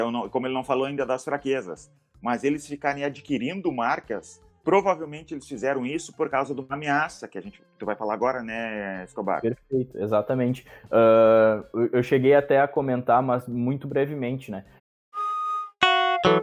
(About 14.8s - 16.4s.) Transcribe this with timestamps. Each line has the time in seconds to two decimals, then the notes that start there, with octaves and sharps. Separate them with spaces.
15.14 D#6
15.83 F#4 F5
16.25 E3 F#3 A4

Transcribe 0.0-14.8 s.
é o, como ele não falou ainda das fraquezas mas eles ficarem adquirindo marcas, provavelmente eles fizeram isso por causa de uma ameaça, que a gente tu vai falar agora, né, Escobar? Perfeito, exatamente. Uh, eu cheguei até a comentar, mas muito brevemente, né?